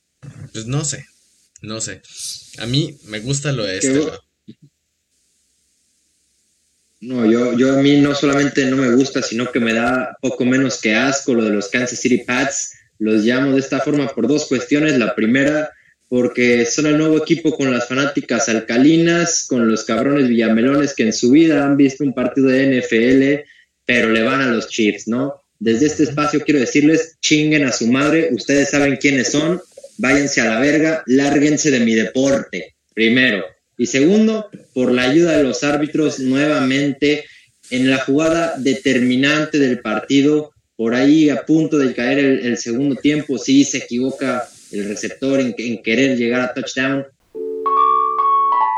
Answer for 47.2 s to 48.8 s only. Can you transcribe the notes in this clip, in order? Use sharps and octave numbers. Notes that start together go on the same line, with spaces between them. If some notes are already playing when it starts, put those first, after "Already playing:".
C#4 F#4 A4
C#6
D6
C#6
B5
A5